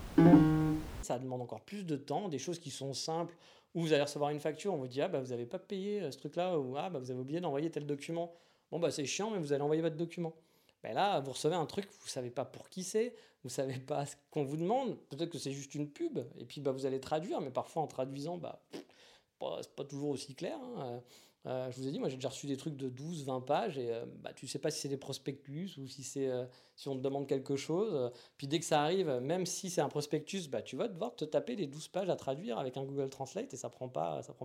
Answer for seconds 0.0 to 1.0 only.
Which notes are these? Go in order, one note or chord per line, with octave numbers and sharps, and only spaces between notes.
E3
F3
D#3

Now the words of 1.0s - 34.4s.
Ça demande encore plus de temps. Des choses qui sont simples ou vous allez recevoir une facture, on vous dit ah bah vous n'avez pas payé euh, ce truc-là, ou ah bah vous avez oublié d'envoyer tel document. Bon bah c'est chiant, mais vous allez envoyer votre document. Ben là, vous recevez un truc, vous savez pas pour qui c'est, vous savez pas ce qu'on vous demande, peut-être que c'est juste une pub, et puis bah, vous allez traduire, mais parfois en traduisant, bah, c'est pas toujours aussi clair. Hein. Euh, je vous ai dit, moi j'ai déjà reçu des trucs de 12, 20 pages et euh, bah, tu sais pas si c'est des prospectus ou si, euh, si on te demande quelque chose. Puis dès que ça arrive, même si c'est un prospectus, bah, tu vas devoir te taper les 12 pages à traduire avec un Google Translate et ça prend pas, prend